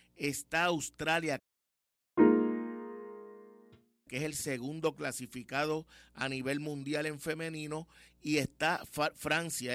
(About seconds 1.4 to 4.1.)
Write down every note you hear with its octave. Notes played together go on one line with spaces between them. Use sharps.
G#3 A#3 D#4 F4